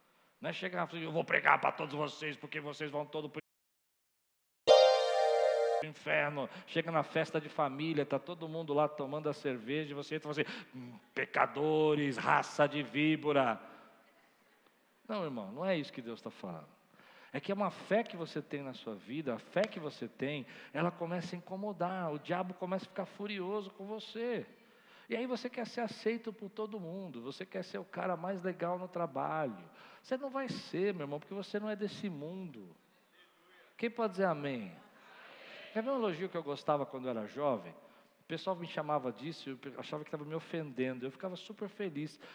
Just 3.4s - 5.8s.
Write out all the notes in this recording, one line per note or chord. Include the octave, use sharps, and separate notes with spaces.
A#4 C5 D5 D#5 F5 G5